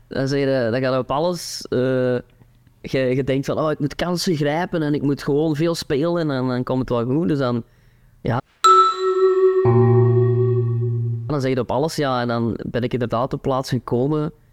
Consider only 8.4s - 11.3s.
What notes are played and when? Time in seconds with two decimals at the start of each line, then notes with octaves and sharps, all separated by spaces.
8.64 F#4 E6
9.65 A#2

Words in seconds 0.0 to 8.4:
Dan, zeg je, dan gaat op alles... eh, je, je denkt van, oh, ik moet kansen grijpen en ik moet gewoon veel spelen en dan komt het wel goed. Dus dan, ja,